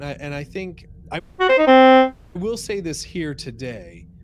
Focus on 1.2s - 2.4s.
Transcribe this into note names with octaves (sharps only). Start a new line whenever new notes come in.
F#4
C5
D#4
C4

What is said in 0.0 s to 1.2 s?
I and I think I